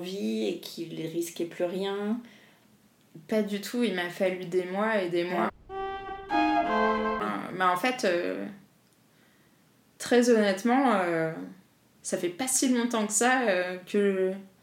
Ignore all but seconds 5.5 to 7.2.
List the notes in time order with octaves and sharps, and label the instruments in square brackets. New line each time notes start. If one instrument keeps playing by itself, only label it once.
[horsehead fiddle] G4
[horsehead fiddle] D#4 F5 [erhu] G#5
[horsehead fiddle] A3 [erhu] C5